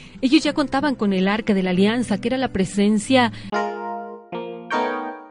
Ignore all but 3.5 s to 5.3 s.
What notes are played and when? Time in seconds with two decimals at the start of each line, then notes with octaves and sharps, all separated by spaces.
3.52 G#3 F4 A#4
4.32 F3 A#3
4.70 A3 B3 D#4 A#4 C#5 G5